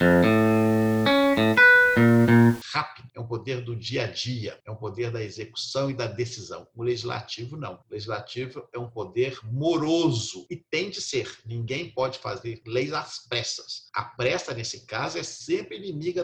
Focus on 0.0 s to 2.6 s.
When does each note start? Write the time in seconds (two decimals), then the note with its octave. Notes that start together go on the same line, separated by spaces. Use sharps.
0.01 F2
0.24 A2
1.06 C#4
1.37 A2
1.57 B4
1.97 A#2
2.28 A#2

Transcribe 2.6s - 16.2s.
rápido, é um poder do dia a dia, é um poder da execução e da decisão. O Legislativo não. O Legislativo é um poder moroso e tem de ser. Ninguém pode fazer leis às pressas. A pressa, nesse caso, é sempre inimiga